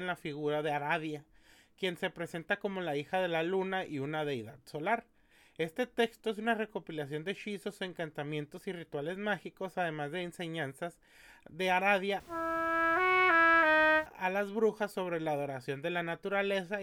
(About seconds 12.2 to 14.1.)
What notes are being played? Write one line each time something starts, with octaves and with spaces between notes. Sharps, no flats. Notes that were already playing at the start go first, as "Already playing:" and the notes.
E4
F#4
E4
D#4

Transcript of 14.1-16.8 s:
a las brujas sobre la adoración de la naturaleza